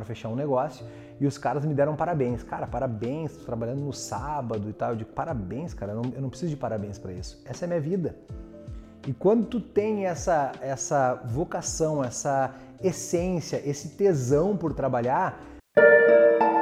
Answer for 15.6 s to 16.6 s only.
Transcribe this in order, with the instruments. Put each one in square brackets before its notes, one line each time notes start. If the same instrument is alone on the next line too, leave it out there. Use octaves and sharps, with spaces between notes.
[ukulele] A#4 [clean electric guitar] D5
[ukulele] E4
A5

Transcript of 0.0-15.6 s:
fechar um negócio e os caras me deram parabéns. Cara, parabéns, tô trabalhando no sábado e tal. Eu digo, parabéns, cara, eu não, eu não preciso de parabéns para isso. Essa é a minha vida. E quando tu tem essa, essa vocação, essa essência, esse tesão por trabalhar,